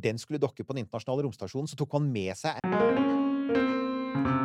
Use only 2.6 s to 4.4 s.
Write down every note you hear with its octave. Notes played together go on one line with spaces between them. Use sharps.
F#3
G#3
A#3
C4
C#4
A#3
C4
C#3
C3